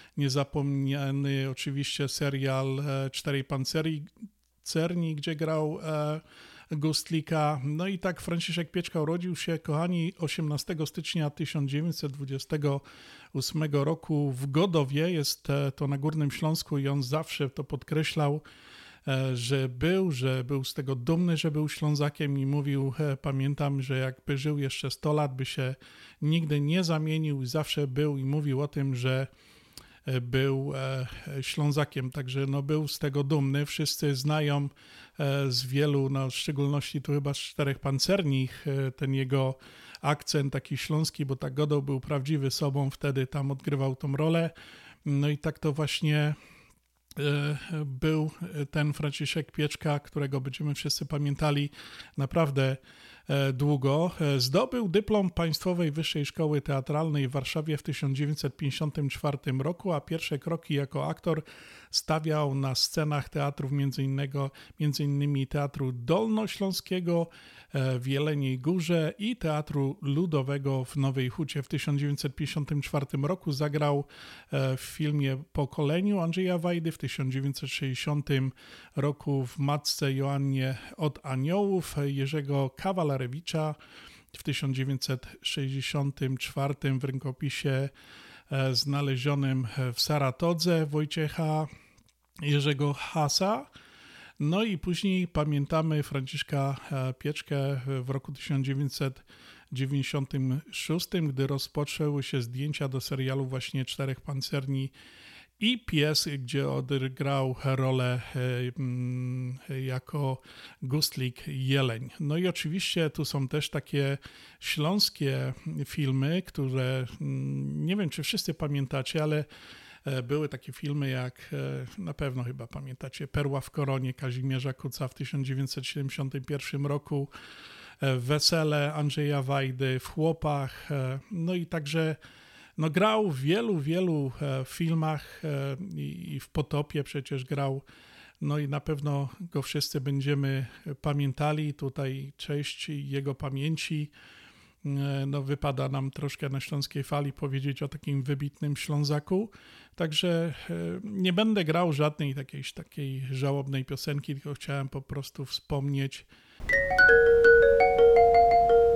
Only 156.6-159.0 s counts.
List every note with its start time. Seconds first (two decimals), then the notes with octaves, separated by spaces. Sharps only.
156.69 B6
156.72 C#5 A#6
156.91 F#5
156.99 F#6
157.09 A#4 G#6
157.26 A#4
157.44 A#4 F#6
157.62 C#5
157.80 F#5
157.99 A#4
158.16 F5
158.35 F5
158.51 F5
158.69 A#4